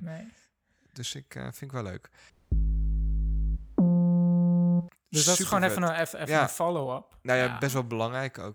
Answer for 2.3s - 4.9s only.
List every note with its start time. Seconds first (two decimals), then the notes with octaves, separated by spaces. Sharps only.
2.52 G#1
3.78 F3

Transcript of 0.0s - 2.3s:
nee. Dus ik vind ik wel leuk.